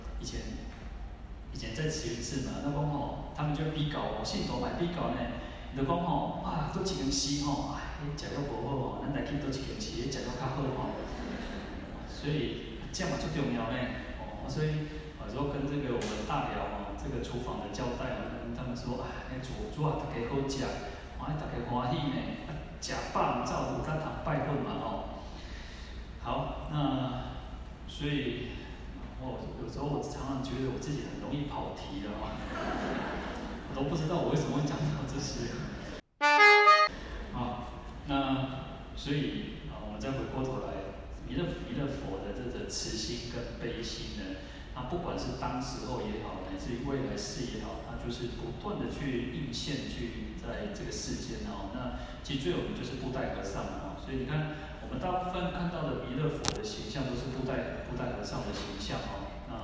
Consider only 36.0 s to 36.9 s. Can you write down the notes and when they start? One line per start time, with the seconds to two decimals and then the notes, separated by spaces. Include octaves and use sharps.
36.22 D4
36.38 G#4
36.66 D#5